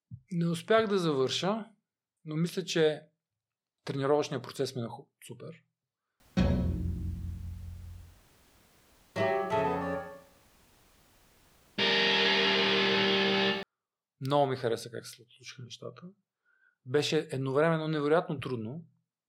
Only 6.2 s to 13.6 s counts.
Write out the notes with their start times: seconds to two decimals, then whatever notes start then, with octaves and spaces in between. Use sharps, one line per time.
6.37 F1 B1 E2 F#3
9.16 F#3 E4 G4
9.50 F2 C#3 A4 E5
9.64 B3 A4
9.80 C#5 D5
11.79 G3 A#4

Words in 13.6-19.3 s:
Много ми хареса как се случиха нещата. Беше едновременно невероятно трудно